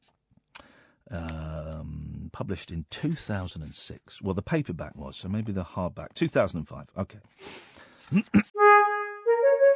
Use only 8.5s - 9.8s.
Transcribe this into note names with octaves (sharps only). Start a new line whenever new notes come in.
G#4
A#4
C#5
C#5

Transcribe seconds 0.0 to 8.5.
Um, published in 2006. Well, the paperback was, so maybe the hardback. 2005. Okay.